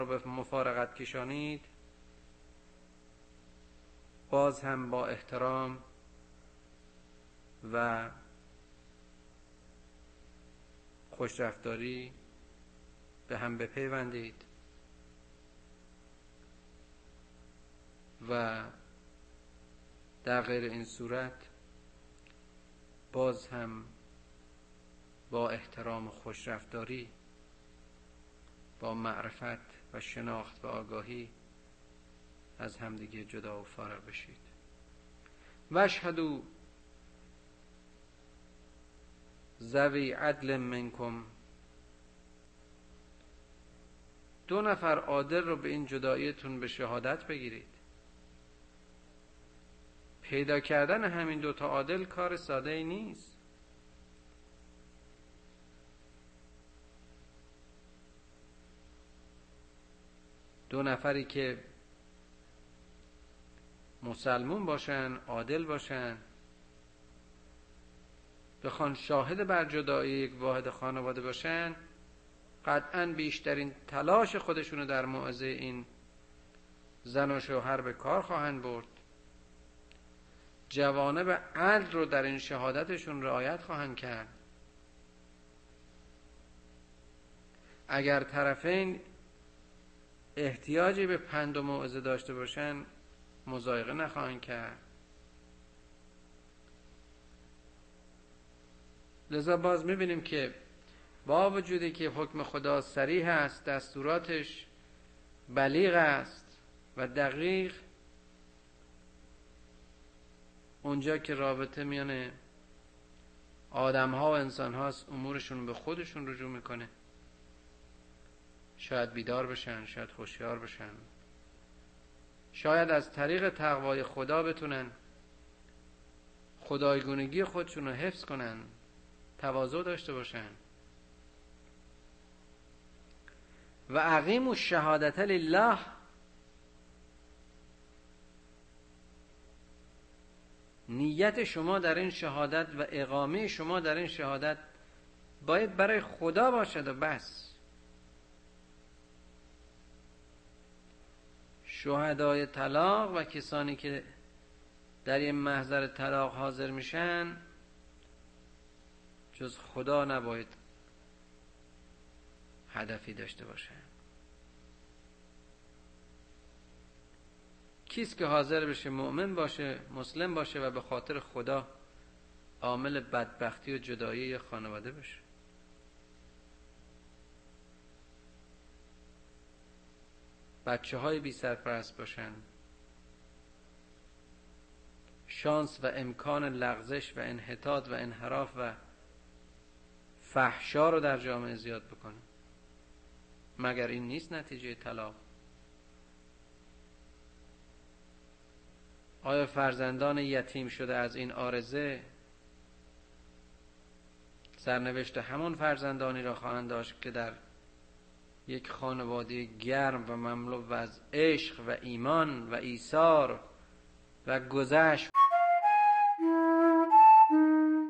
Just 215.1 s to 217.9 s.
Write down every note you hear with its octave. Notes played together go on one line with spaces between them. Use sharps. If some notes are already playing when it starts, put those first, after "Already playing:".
C#6
F5
G#5
E4
A5
D#4